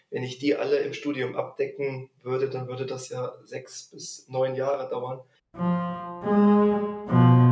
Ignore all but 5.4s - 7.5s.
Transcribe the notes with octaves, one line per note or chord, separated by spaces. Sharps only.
F3
G#3
B2 F3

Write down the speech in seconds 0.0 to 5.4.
Wenn ich die alle im Studium abdecken würde, dann würde das ja sechs bis neun Jahre dauern.